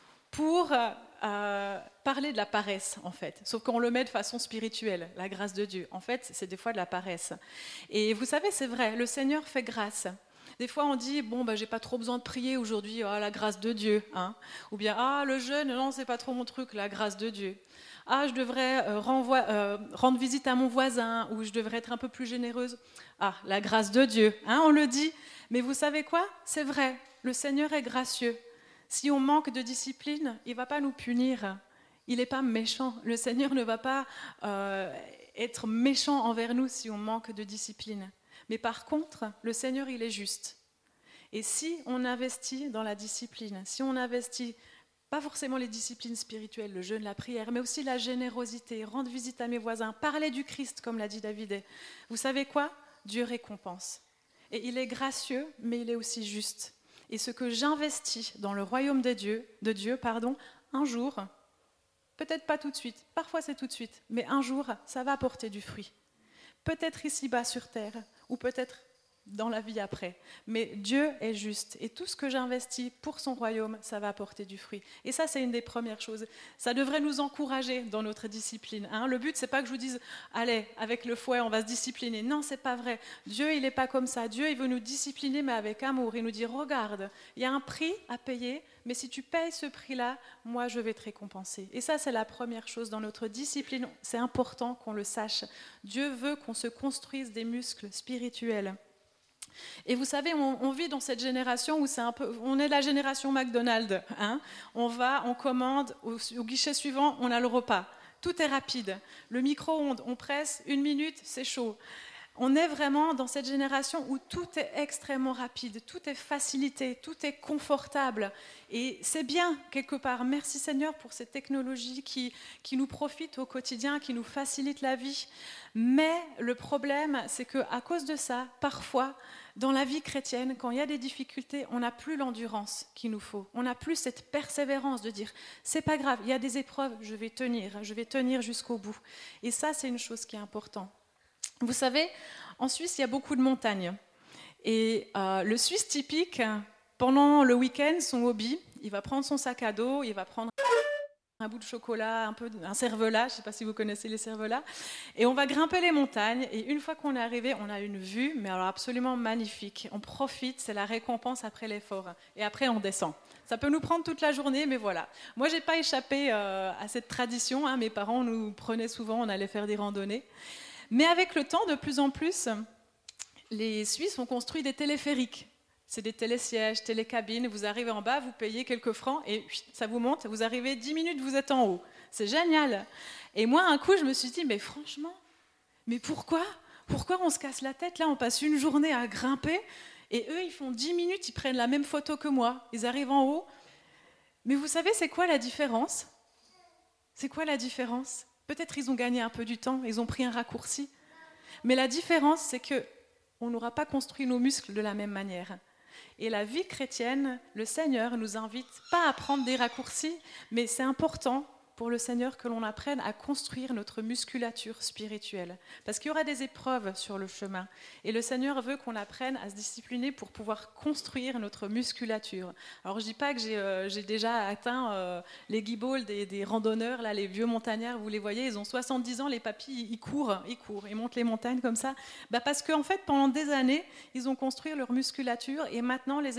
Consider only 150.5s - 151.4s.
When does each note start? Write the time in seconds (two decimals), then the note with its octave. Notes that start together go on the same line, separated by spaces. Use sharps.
150.58 C#5
150.64 B5
150.70 A#4
150.76 D5